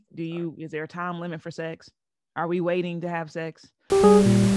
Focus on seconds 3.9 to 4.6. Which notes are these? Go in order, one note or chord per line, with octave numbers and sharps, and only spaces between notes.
G4
G3 G#4
A#2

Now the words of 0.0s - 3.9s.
do you is there a time limit for sex? Are we waiting to have sex?